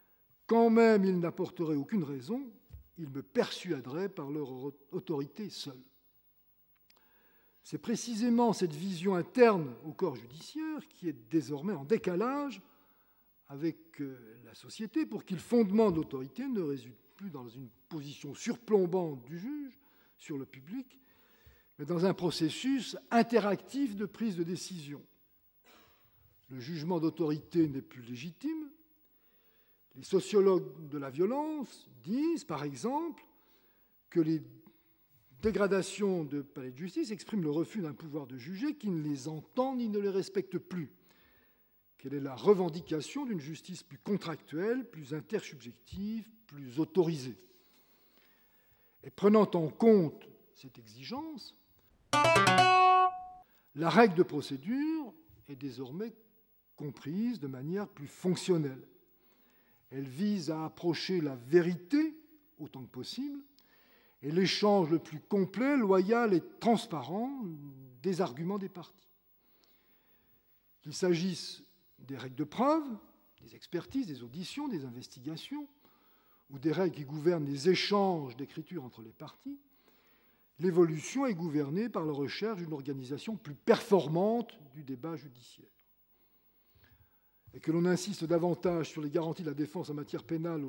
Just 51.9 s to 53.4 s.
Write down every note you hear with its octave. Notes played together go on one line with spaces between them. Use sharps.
D4
E4
G3
F#3
F#4